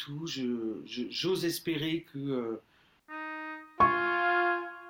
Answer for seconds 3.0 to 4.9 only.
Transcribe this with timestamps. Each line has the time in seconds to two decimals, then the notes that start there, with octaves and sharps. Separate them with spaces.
3.10 D#4
3.80 F4 G#5 C#6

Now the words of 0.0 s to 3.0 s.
tout. J'ose je, espérer que, euh,